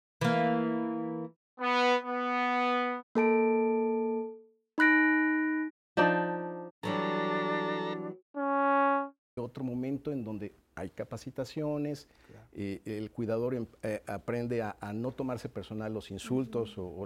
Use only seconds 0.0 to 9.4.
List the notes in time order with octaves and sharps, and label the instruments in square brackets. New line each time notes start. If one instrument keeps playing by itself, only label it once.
[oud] E3 A#3
[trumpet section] B3
B3
[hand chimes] A#3 A4 A5 D7
D#4 B5 F#6 A#6 D7
[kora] F3 D4 D#4 D5
[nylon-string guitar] E3 F#3 G3 [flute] D4 [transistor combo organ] A4 A#5
[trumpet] C#4